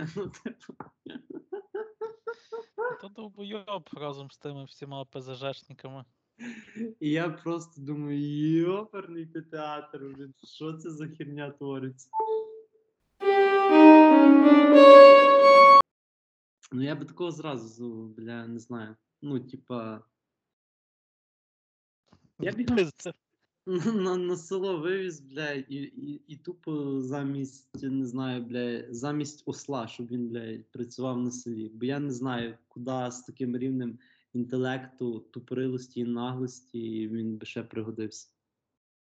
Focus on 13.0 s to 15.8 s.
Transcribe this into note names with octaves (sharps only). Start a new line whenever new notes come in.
G4
D#4
C#4
D4
C#5
C#6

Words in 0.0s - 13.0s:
Ну, типу. То довбойоб разом з тими всіма ПЗЖшниками. І я просто думаю, йоперний театр, блін, що це за херня твориться?